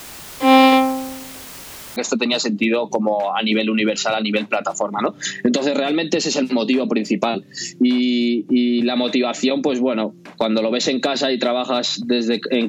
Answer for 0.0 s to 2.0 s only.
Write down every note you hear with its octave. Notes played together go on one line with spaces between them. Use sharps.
C4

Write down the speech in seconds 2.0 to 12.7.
que esto tenía sentido como a nivel universal, a nivel plataforma, ¿no? Entonces realmente ese es el motivo principal. Y, y la motivación, pues bueno, cuando lo ves en casa y trabajas desde en